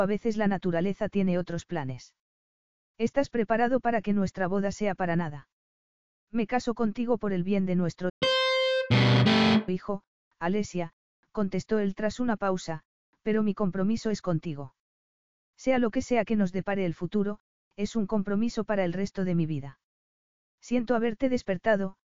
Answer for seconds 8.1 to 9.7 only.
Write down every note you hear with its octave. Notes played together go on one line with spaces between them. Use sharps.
C5
B2 G3
A3 G4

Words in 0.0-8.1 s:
a veces la naturaleza tiene otros planes. ¿Estás preparado para que nuestra boda sea para nada? Me caso contigo por el bien de nuestro